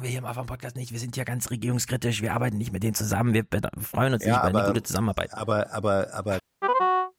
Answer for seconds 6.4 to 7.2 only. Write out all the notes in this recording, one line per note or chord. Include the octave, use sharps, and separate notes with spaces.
G4
B4
C5
F#4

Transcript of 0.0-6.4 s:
wir hier im Anfang-Podcast nicht. Wir sind ja ganz regierungskritisch. Wir arbeiten nicht mit denen zusammen. Wir freuen uns nicht Ja, über eine gute Zusammenarbeit. aber, aber, aber